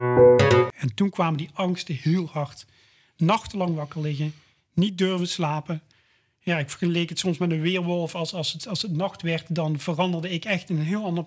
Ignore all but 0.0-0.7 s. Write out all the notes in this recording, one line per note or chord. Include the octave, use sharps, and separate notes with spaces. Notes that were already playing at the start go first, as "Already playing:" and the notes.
Already playing: B2
B4
C#3
B2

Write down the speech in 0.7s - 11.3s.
En toen kwamen die angsten heel hard. Nachtenlang wakker liggen, niet durven slapen. Ja, ik vergeleek het soms met een weerwolf. Als, als, het, als het nacht werd, dan veranderde ik echt in een heel andere